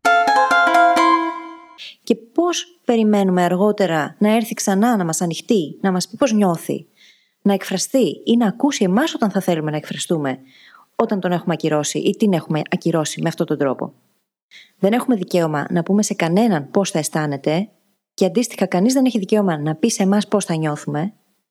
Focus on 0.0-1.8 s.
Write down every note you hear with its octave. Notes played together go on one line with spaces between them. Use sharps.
A4 F5
G#5
C5
F5
E4
F5
E4 C6